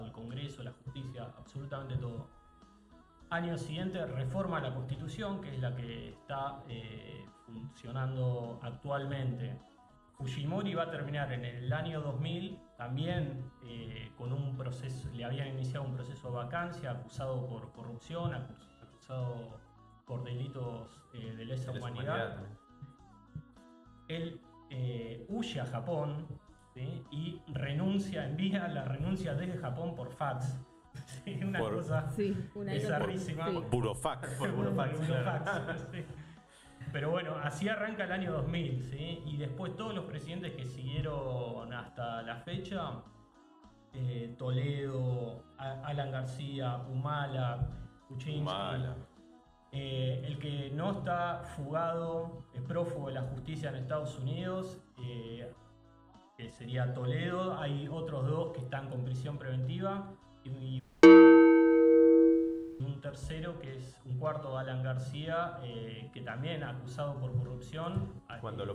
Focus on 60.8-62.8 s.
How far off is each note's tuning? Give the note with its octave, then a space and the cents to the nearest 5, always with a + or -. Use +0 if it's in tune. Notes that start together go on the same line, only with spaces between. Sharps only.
E4 +0 A#4 +25